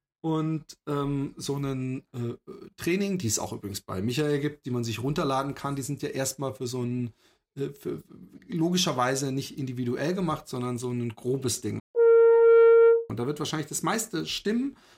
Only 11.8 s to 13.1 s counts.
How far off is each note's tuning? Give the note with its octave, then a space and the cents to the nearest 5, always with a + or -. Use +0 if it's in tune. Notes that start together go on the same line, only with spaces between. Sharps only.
A#4 -20